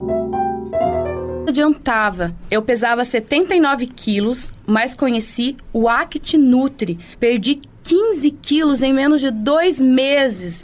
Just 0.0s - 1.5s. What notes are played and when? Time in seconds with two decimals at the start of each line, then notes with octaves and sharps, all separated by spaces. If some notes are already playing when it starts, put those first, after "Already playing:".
Already playing: D2 C3 G3
0.08 E5
0.33 G5
0.73 E5
0.80 B3 F5
0.83 E2 B2
0.93 E5
1.05 D5
1.16 C5
1.29 C5